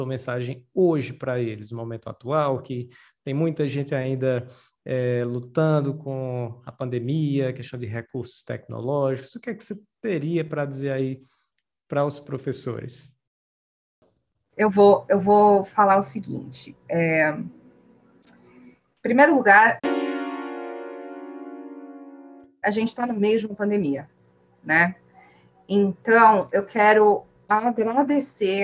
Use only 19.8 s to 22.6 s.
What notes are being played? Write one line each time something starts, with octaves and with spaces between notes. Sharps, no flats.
C#4 D4 F4 F#4 A#4